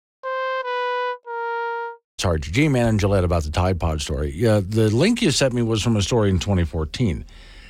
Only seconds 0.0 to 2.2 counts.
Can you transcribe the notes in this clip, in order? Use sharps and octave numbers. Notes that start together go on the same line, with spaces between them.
C5
B4
A#4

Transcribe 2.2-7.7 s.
Sorry, G Man and Gillette about the Tide Pod story. Yeah, the link you sent me was from a story in 2014.